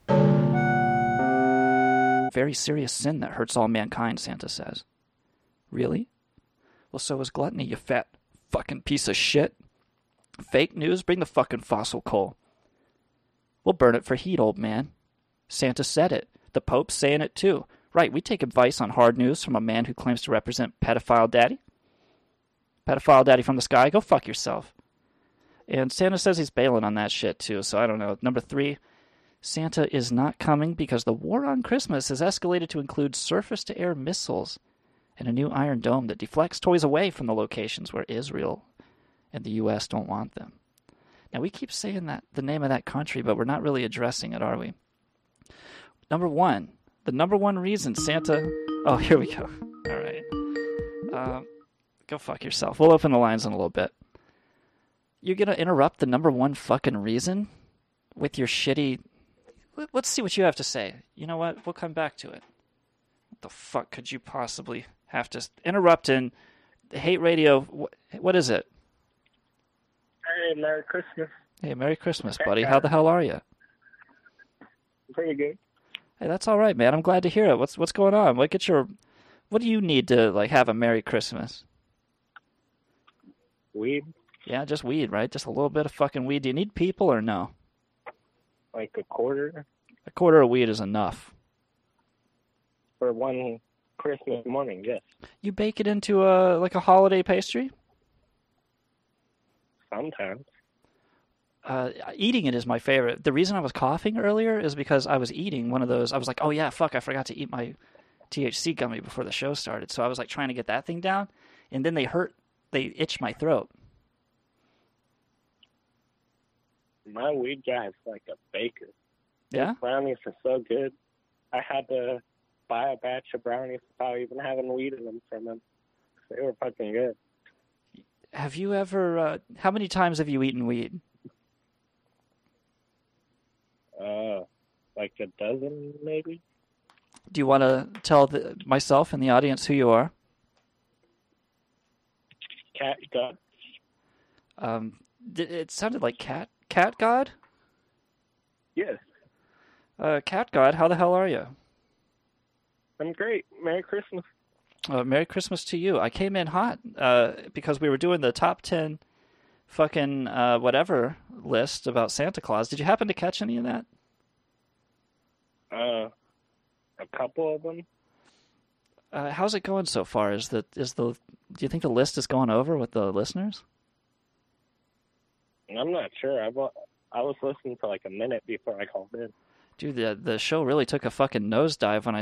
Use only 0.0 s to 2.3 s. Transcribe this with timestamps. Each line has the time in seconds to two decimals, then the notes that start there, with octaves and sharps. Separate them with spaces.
0.09 C2 A#2 D3 G3 C#5
0.54 F#5
1.19 C3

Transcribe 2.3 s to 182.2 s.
very serious sin that hurts all mankind, Santa says. Really? Well, so is gluttony, you fat, fucking piece of shit. Fake news? Bring the fucking fossil coal. We'll burn it for heat, old man. Santa said it. The Pope's saying it too. Right, we take advice on hard news from a man who claims to represent pedophile daddy. Pedophile daddy from the sky, go fuck yourself. And Santa says he's bailing on that shit too, so I don't know. Number three, Santa is not coming because the war on Christmas has escalated to include surface to air missiles and a new Iron Dome that deflects toys away from the locations where Israel and the U.S. don't want them. Now, we keep saying that the name of that country, but we're not really addressing it, are we? Number one, the number one reason Santa. Oh, here we go. All right. Um, go fuck yourself. We'll open the lines in a little bit. You're going to interrupt the number one fucking reason with your shitty. Let's see what you have to say. You know what? We'll come back to it. What the fuck could you possibly have to interrupt in hate radio? What is it? Hey, Merry Christmas. Hey, Merry Christmas, buddy. How the hell are you? Pretty good. Hey, that's all right, man. I'm glad to hear it. What's what's going on? What get your what do you need to like have a Merry Christmas? Weed. Yeah, just weed, right? Just a little bit of fucking weed. Do you need people or no? Like a quarter A quarter of weed is enough. for one Christmas morning, yes. You bake it into a like a holiday pastry? Sometimes. uh, eating it is my favorite. The reason I was coughing earlier is because I was eating one of those. I was like, oh yeah, fuck, I forgot to eat my THC gummy before the show started. So I was like trying to get that thing down, and then they hurt, they itch my throat. My weed guy is like a baker. Yeah? Brownies are so good. I had to buy a batch of brownies without even having weed in them from him. They were fucking good. Have you ever? Uh, how many times have you eaten weed? Uh, like a dozen, maybe. Do you want to tell the, myself and the audience who you are? Cat God. Um, it sounded like cat cat god. Yes, Uh, cat god, how the hell are you? I'm great. Merry Christmas. Uh, Merry Christmas to you. I came in hot uh, because we were doing the top 10 fucking uh, whatever list about Santa Claus. Did you happen to catch any of that? Uh, a couple of them. Uh, how's it going so far? Is the is the do you think the list is going over with the listeners? I'm not sure. I wa- I was listening for like a minute before I called in. Dude, the the show really took a fucking nosedive when I